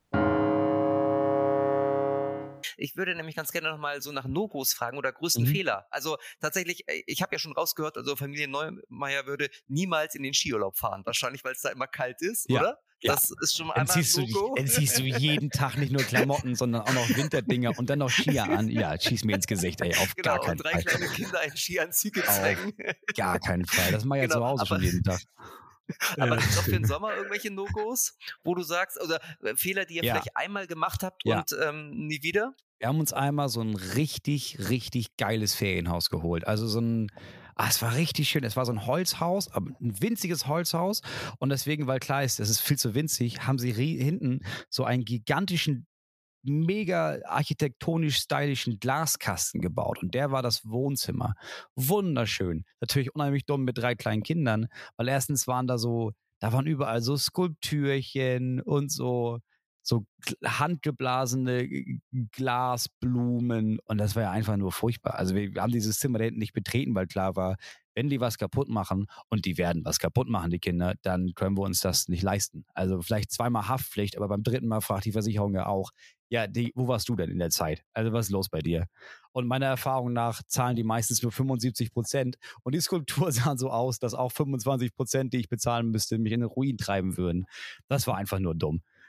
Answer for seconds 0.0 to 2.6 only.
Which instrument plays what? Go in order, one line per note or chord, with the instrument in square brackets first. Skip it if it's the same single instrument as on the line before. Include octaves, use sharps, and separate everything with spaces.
[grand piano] A1 G#2 F6 [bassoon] C#3